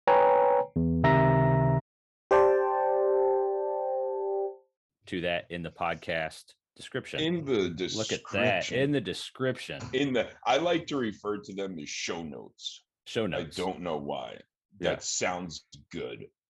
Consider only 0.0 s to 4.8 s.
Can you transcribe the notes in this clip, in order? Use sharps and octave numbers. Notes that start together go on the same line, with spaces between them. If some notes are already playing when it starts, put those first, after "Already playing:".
B4 C#5 G5 G#5 A#5
E2
C#2 C3 D#3 E5 A#5 A#6
G4 C5 D5 G5 A5